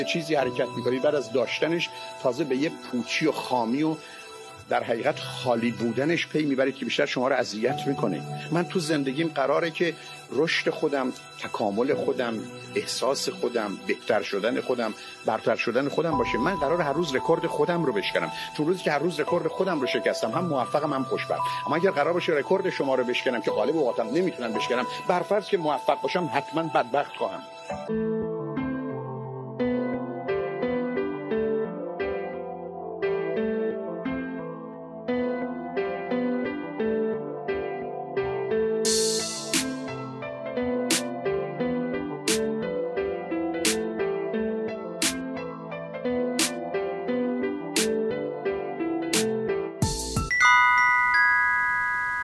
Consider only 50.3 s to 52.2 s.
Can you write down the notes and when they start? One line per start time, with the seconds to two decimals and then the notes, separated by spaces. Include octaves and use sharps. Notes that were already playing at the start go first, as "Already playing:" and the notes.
50.31 B6
50.40 B5 D#6 F#6 C7
50.78 B6
51.14 G#6